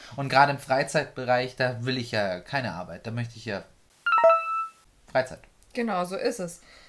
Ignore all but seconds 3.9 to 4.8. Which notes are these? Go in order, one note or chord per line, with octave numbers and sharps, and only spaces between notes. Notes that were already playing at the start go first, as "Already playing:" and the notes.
F6
E6
A#5
E5
E6